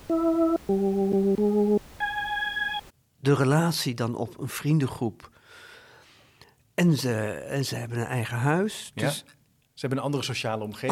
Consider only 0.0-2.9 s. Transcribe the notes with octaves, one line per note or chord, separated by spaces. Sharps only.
E4
G3
G3
G#3
G#5